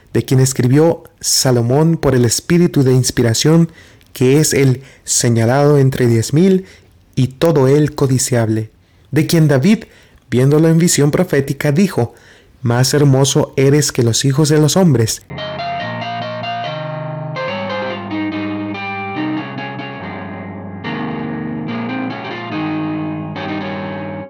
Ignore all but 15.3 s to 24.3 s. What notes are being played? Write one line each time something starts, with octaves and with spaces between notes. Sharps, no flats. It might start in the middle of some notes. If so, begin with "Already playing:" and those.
Already playing: F2 C#3 G#3
D#5
F5
A#2 F3 D#5
F5
D#5
F5
C3 D#3 D#5
C5
G#2 G3 C#5
C5
G4
F4
D#4
G#2 G3 D#4
G4
C3 G3 D#4
C#4
C#4
C#4
G2 F3 G#3
F2 C3 D#3 G#3 A#3
A#2 F3 G#3 A#3
C4
C#4
G4
F4
G2 D#3 G#3 D#4
G2 D#3 G3 C#4
D#4
C#4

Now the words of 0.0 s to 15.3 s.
de quien escribió Salomón por el espíritu de inspiración, que es el señalado entre diez mil y todo él codiciable de quien David, viéndolo en visión profética, dijo, Más hermoso eres que los hijos de los hombres.